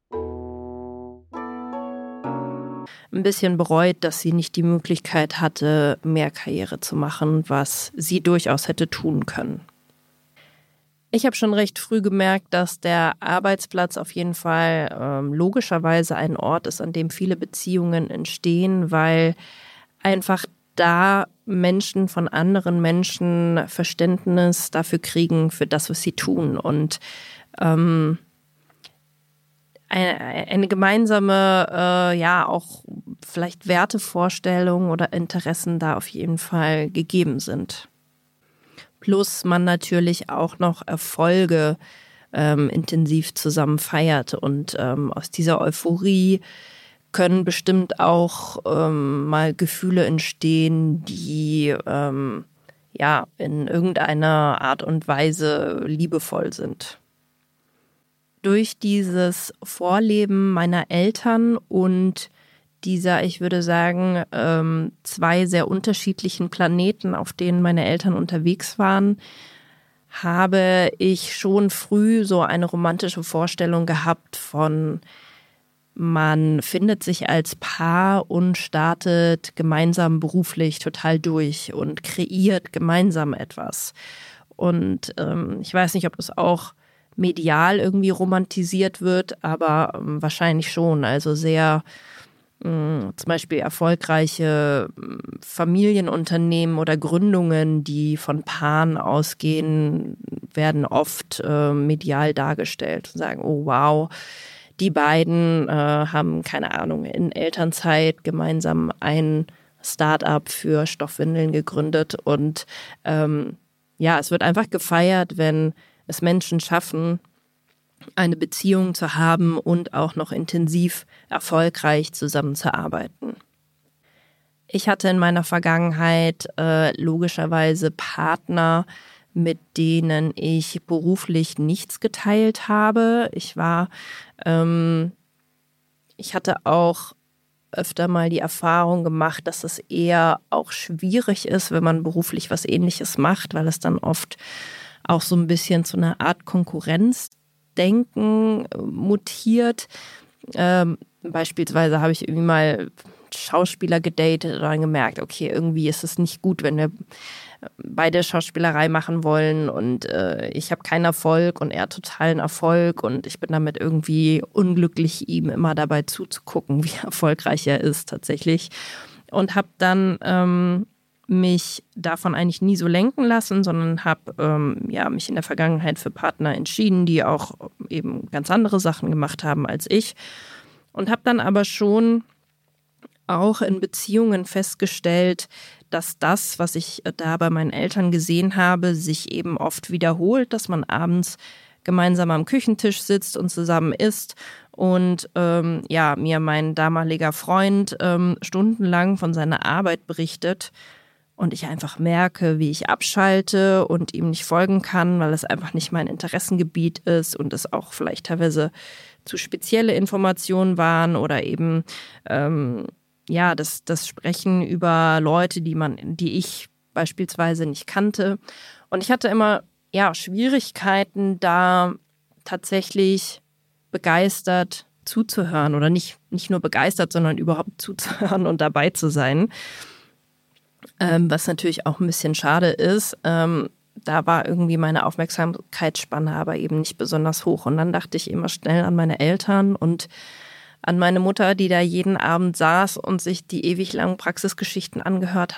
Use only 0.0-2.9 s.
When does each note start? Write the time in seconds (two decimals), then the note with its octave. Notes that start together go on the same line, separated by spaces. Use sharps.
0.12 E2 B2 A4 B5
1.33 B3 E4 A4 D5
1.73 C#5 A5
2.24 C3 F#3 A#3 C#4 D4